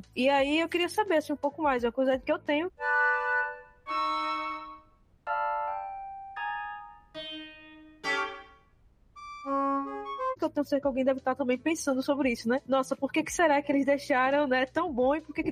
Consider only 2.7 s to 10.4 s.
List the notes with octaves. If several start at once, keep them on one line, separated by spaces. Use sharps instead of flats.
B4 D5 A5
D#4 C#6 E6
D5 F5 A5 B5 E6 F6
G5
G#5 A#5 D#6 G#6 A6
D#4
C#4 G4 A4
D6
C#4
G#4
C#6
C5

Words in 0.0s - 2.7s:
E aí eu queria saber assim, um pouco mais, é uma coisa que eu tenho,